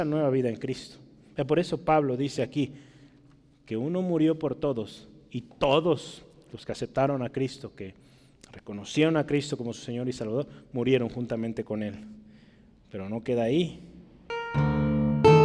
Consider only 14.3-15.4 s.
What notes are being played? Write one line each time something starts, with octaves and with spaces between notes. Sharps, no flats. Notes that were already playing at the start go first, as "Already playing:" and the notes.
Already playing: A#4
D2 D3
D#3 A4